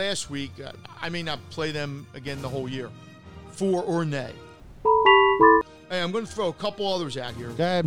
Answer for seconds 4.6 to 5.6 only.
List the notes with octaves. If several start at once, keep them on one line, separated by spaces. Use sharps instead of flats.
A4 A#5 B5
G4 A5 B5 C#6 B6 F7
E4 A4 B5 C6 D6 A6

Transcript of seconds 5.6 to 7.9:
Hey, I'm going to throw a couple others out here. Ahead.